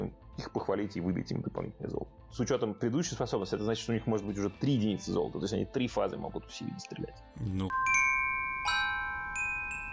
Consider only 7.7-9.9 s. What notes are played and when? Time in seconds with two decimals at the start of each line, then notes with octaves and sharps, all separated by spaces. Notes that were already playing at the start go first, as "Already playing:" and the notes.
Already playing: C6 G6
7.86 D7
7.94 C#7
8.65 G#5 B5 E6 G6
9.36 D#7
9.71 E7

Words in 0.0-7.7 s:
им, их похвалить и выдать им дополнительное золото. С учетом предыдущей способности, это значит, что у них может быть уже три единицы золота. То есть они три фазы могут усилить стрелять. Ну,